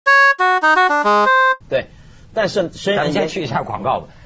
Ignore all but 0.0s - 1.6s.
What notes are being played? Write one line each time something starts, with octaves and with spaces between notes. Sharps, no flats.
C#5
F#4
D#4
F#4
D4
G#3
C5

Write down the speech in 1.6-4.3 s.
对，但是咱们先去一下广告吧，